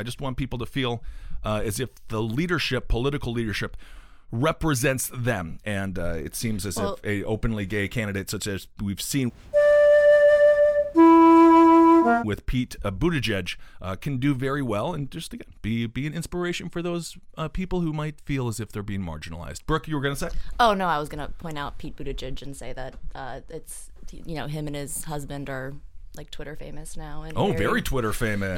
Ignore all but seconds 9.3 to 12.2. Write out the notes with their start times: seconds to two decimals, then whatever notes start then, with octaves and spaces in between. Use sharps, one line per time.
9.54 D5
10.95 E4
12.04 A#3